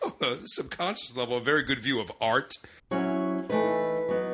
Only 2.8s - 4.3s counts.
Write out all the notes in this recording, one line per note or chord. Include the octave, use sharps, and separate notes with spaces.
F#3 C#4 E4 C#5
E3 A3 D#4 B4
F#3 B3 D#4